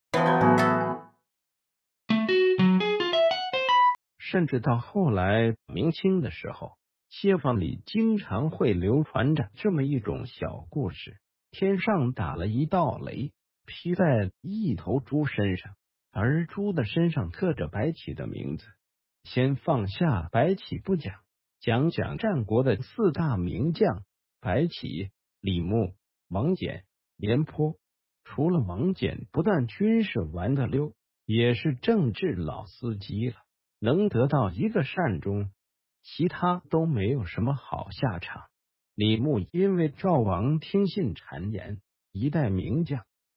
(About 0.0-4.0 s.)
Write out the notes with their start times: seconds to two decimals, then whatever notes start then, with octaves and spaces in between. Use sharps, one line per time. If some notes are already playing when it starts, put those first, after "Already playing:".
0.14 E3 F3 B3 C#5
0.26 F3 F#3 B3 G6 G#6
0.41 A2 F#3 A3 B3 F#4 G#4
0.58 A4 E5
0.81 G#5
2.10 A3
2.29 F#4
2.59 F#3
2.80 G#4
3.00 F4
3.13 E5
3.31 F#5
3.53 C5
3.69 B5